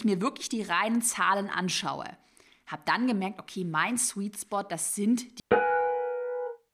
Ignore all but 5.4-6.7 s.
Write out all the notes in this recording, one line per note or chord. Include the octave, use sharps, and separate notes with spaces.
A#4 B4 F#5 G#5 F#6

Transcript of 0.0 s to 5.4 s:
mir wirklich die reinen Zahlen anschaue, habe dann gemerkt, okay, mein Sweet Spot, das sind